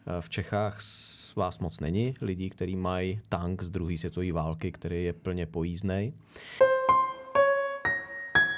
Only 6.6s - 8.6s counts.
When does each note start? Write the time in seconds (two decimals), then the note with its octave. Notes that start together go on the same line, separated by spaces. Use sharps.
6.61 C5
6.89 C6
7.35 C#5
7.85 A#6
8.35 G#6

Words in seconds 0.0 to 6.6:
V Čechách vás moc není lidí, kteří mají tank z druhé světové války, který je plně pojízdný.